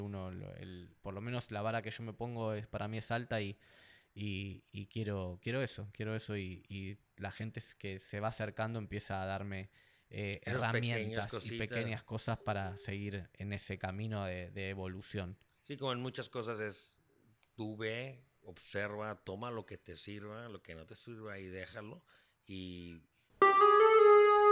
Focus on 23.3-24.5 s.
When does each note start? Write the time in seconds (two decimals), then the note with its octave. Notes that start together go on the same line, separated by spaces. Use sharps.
23.42 G4
23.61 G#4
23.80 A4
23.99 G#4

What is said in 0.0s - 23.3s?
Uno, el, por lo menos la vara que yo me pongo es, para mí es alta y, y, quiero, quiero eso, quiero eso y, la gente que se va acercando empieza a darme eh, herramientas y pequeñas cosas para seguir en ese camino de, evolución. Sí, como en muchas cosas es, tú ve, observa, toma lo que te sirva, lo que no te sirva y déjalo. Y,